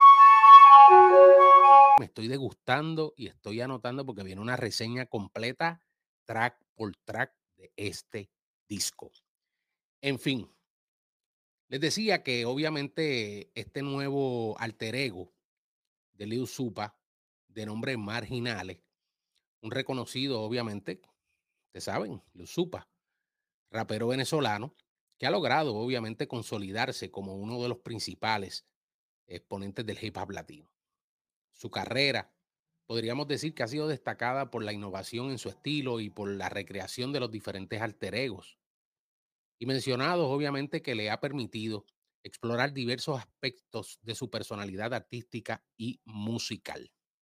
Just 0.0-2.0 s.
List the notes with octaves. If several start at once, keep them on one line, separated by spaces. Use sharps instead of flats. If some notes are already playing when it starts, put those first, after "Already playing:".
Already playing: C#6
A5
C#6
G#5
F#4
C#5
C#6
G#5